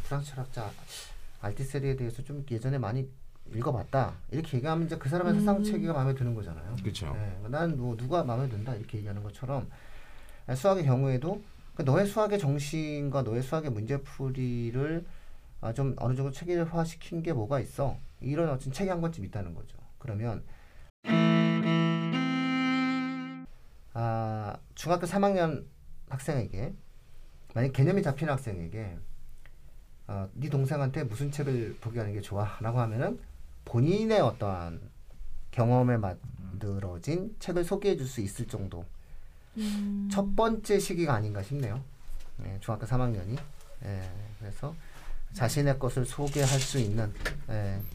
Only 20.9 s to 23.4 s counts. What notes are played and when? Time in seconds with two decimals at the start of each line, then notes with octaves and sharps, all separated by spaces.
21.05 E3 A3
21.64 E3
22.12 C4